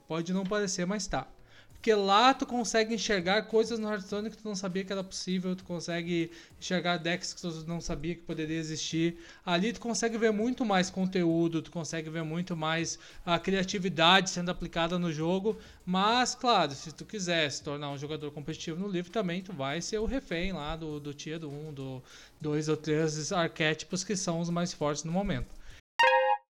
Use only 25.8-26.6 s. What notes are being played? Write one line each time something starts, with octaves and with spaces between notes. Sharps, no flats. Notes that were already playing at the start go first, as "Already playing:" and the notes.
C5 G#5 A#5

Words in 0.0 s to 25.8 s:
Pode não parecer, mas tá. Porque lá tu consegue enxergar coisas no Hearthstone que tu não sabia que era possível, tu consegue enxergar decks que tu não sabia que poderia existir. Ali tu consegue ver muito mais conteúdo, tu consegue ver muito mais a criatividade sendo aplicada no jogo. Mas, claro, se tu quiser se tornar um jogador competitivo no livro, também tu vai ser o refém lá do, do tier 1, do 2 ou 3 arquétipos que são os mais fortes no momento.